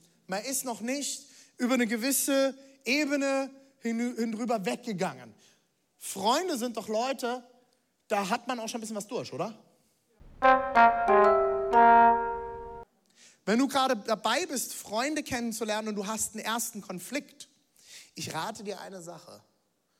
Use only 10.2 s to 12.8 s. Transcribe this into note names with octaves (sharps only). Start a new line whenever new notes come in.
C4 C#5
A#3 F5
G#3 G4 G5
E5 E6
A#3 A#4 A#5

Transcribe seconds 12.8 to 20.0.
Wenn du gerade dabei bist, Freunde kennenzulernen und du hast einen ersten Konflikt, ich rate dir eine Sache